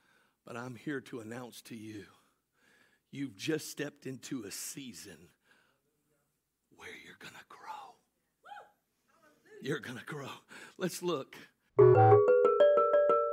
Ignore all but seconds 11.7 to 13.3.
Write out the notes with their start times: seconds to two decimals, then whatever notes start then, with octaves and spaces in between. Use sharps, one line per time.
11.79 B2 G#4
11.95 A2 B4
12.11 G#4
12.28 B4
12.45 A#4
12.60 D5
12.77 A#4
12.93 D5
13.09 A#4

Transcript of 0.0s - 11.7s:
But I'm here to announce to you you've just stepped into a season where you're going to grow. You're going to grow. Let's look